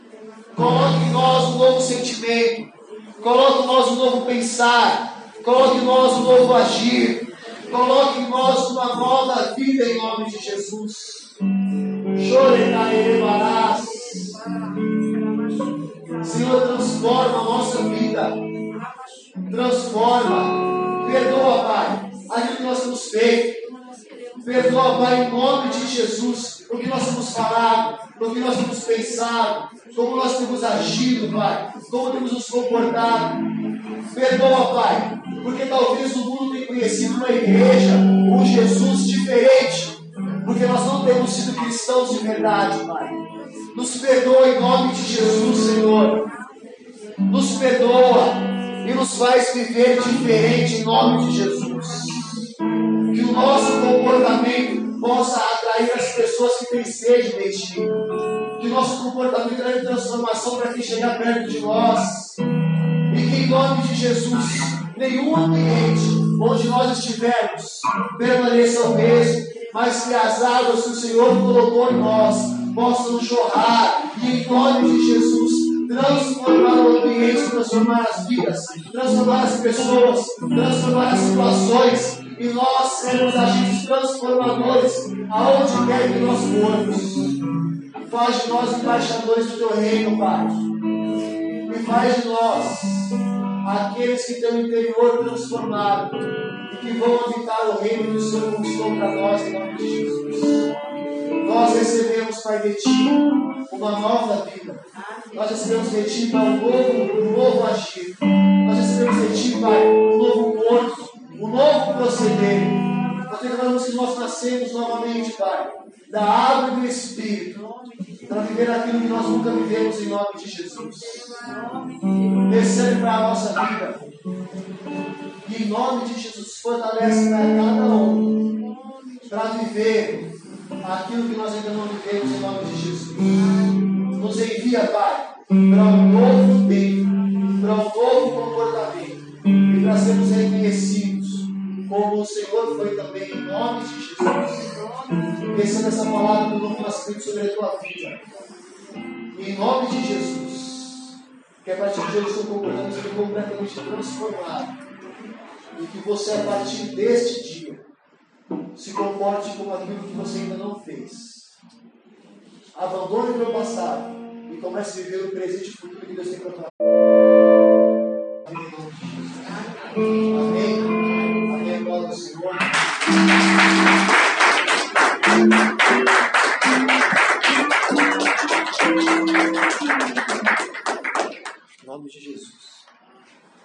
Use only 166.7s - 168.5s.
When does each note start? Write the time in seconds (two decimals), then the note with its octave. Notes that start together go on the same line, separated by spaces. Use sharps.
166.81 A3 E4 C5 D5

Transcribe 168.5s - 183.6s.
vida em nome de Jesus. Amém. Amém. Glória ao Senhor. Em nome de Jesus.